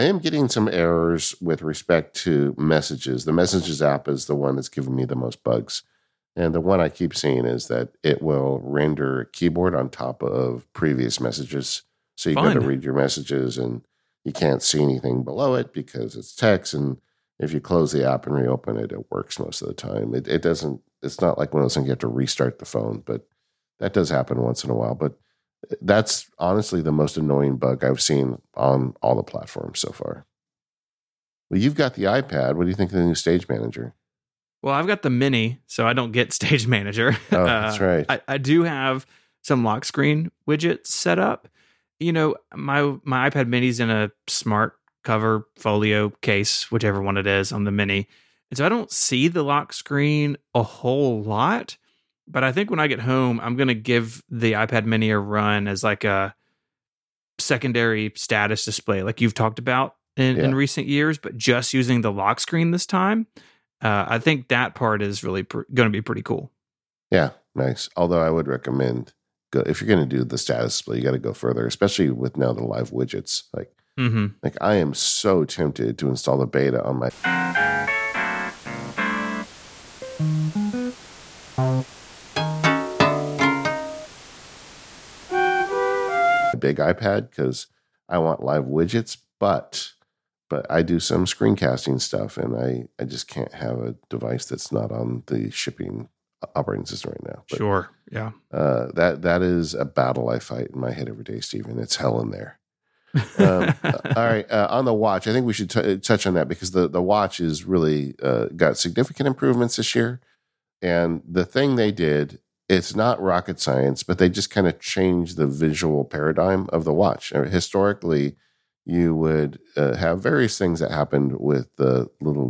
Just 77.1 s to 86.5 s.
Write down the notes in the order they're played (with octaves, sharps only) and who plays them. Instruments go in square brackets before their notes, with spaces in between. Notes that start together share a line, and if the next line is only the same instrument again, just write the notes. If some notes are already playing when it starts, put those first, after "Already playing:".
[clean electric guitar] D3 F3 C4 A#4 C5 F#5
D2 G2 G3 G#4 F5 G5
A4 C#5 E5
F#3 A3 A#3 C4 D4 E4
C#2 A#2
G3 A3 D4 E4 C5 D5
C5
D#3
G#3
B3
[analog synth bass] C3
[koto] D#3 G#5
C#4 D#4 F#4 A4
D3 B3 D#5 E5 A5
C#3 F4 A#4
D#4
[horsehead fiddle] F#4 G5
G4 B4
F5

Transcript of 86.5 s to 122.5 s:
big iPad because I want live widgets, but but I do some screencasting stuff, and I I just can't have a device that's not on the shipping operating system right now. But, Sure. Yeah. uh, that that is a battle I fight in my head every day, Stephen. It's hell in there. um, all right, uh, on the watch, I think we should t- touch on that because the the watch is really uh, got significant improvements this year. And the thing they did, it's not rocket science, but they just kind of changed the visual paradigm of the watch. Uh, Historically, you would uh, have various things that happened with the little